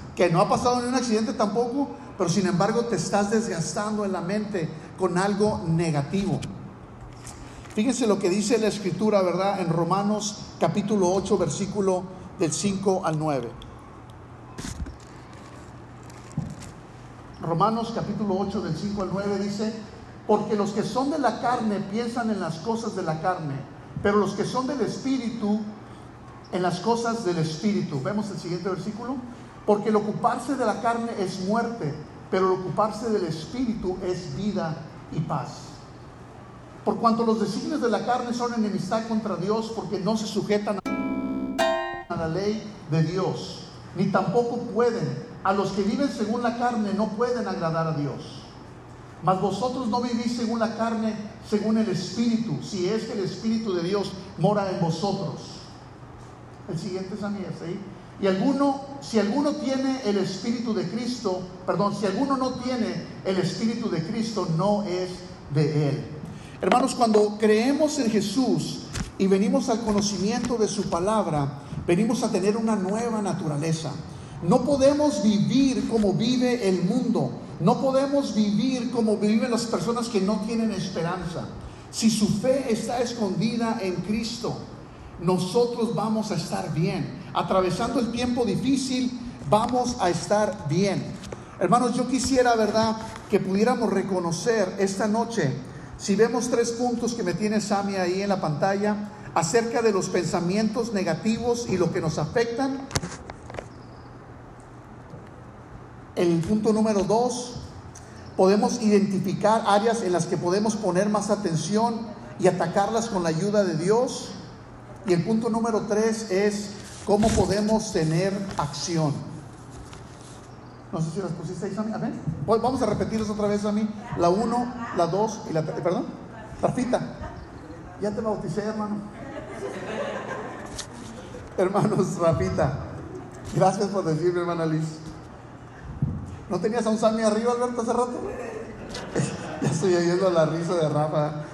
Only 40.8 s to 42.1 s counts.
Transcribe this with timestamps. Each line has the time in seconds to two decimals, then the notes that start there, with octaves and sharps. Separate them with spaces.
40.86 C2 G#3 C#4 E4
41.59 F4 E5 G5 A#5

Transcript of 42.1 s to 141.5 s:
a la ley de Dios, ni tampoco pueden. A los que viven según la carne no pueden agradar a Dios. Mas vosotros no vivís según la carne, según el Espíritu, si es que el Espíritu de Dios mora en vosotros. El siguiente es a mí, ahí. Y alguno, si alguno tiene el Espíritu de Cristo, perdón, si alguno no tiene el Espíritu de Cristo, no es de Él. Hermanos, cuando creemos en Jesús y venimos al conocimiento de su palabra, venimos a tener una nueva naturaleza. No podemos vivir como vive el mundo. No podemos vivir como viven las personas que no tienen esperanza. Si su fe está escondida en Cristo, nosotros vamos a estar bien. Atravesando el tiempo difícil, vamos a estar bien. Hermanos, yo quisiera, ¿verdad?, que pudiéramos reconocer esta noche, si vemos tres puntos que me tiene Sami ahí en la pantalla, acerca de los pensamientos negativos y lo que nos afectan, el punto número dos, podemos identificar áreas en las que podemos poner más atención y atacarlas con la ayuda de Dios. Y el punto número tres es cómo podemos tener acción. No sé si las pusiste ahí, Sammy. Pues vamos a repetirlas otra vez, Sammy. La uno, la dos y la tres. Perdón. Rafita. Ya te bauticé, hermano. Hermanos, Rafita. Gracias por decirme, hermana Liz. ¿No tenías a un Sammy arriba, Alberto, hace rato? ya estoy oyendo la risa de Rafa.